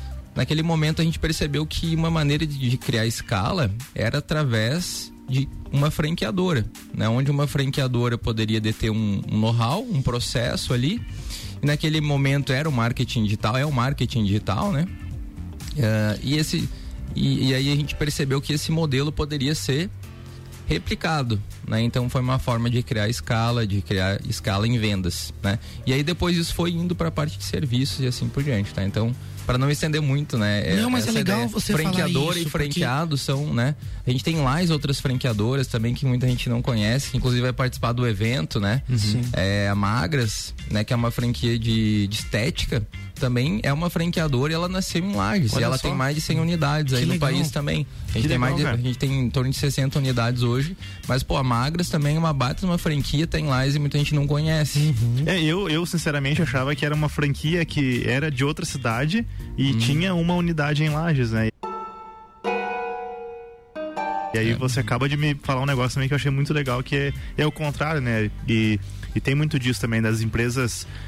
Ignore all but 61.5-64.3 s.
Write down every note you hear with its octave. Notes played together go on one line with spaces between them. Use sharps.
A4 A5
A#4 B4 F#5 G#5
D#4
D5 G5 A5